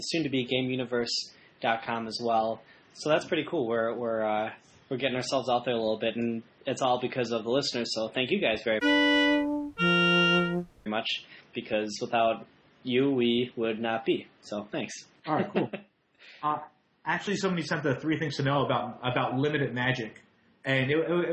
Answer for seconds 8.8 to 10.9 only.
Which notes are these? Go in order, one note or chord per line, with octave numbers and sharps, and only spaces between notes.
D4 B4
F3 A#4